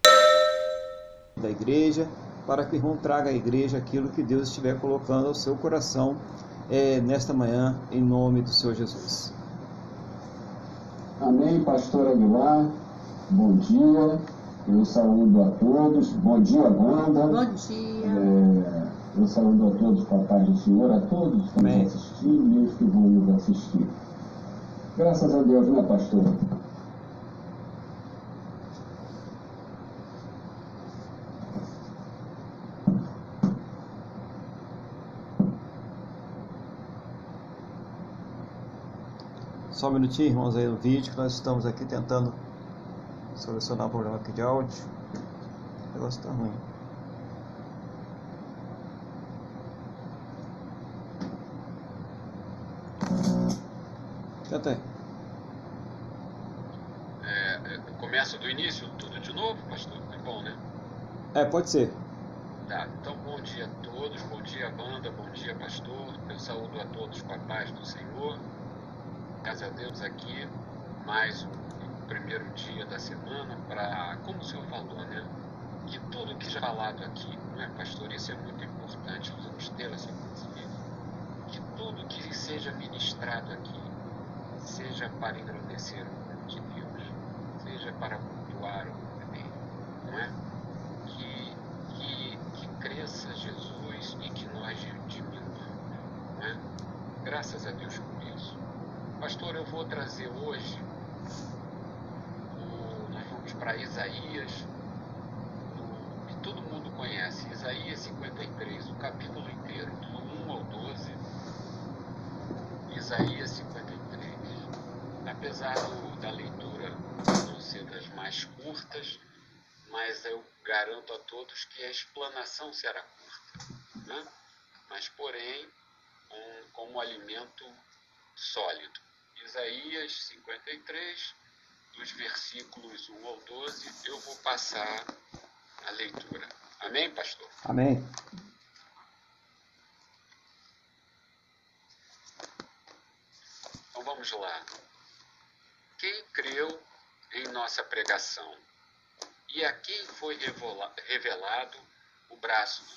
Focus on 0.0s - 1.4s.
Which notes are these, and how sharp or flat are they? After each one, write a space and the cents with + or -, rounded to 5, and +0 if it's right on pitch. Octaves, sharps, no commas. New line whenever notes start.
C5 +0 D#5 -35 E6 +0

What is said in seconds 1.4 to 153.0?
da igreja, para que o irmão traga à igreja aquilo que Deus estiver colocando ao seu coração é, nesta manhã, em nome do Senhor Jesus. Amém, pastor Aguilar. Bom dia. Eu saúdo a todos. Bom dia, Wanda. Bom dia. É, eu saúdo a todos com a paz do Senhor, a todos que estão assistindo e os que vão nos assistir. Graças a Deus, né, pastor? Só um minutinho, irmãos, aí no vídeo, que nós estamos aqui tentando solucionar o problema aqui de áudio. O negócio está ruim. Tenta aí. É, é, começa do início, tudo de novo, pastor? É bom, né? É, pode ser. Tá, então bom dia a todos, bom dia banda, bom dia pastor. Eu saúdo a todos com a paz do Senhor. Graças a Deus aqui, mais um primeiro dia da semana para, como o senhor falou, né? Que tudo que já falado aqui, né, pastor, isso é muito importante, vamos ter essa consciência. Que tudo que seja ministrado aqui, seja para engrandecer o nome de Deus, seja para cultuar o nome dele, não é? Que, que, que cresça Jesus e que nós diminuamos, não é? Graças a Deus por isso. Pastor, eu vou trazer hoje, nós vamos para Isaías, que todo mundo conhece, Isaías 53, o capítulo inteiro, do 1 ao 12, Isaías 53. Apesar do, da leitura não ser das mais curtas, mas eu garanto a todos que a explanação será curta, né? mas porém um, como alimento sólido. Isaías 53, dos versículos 1 ao 12, eu vou passar a leitura. Amém, pastor? Amém. Então vamos lá. quem creu em nossa pregação e a quem foi revelado o braço do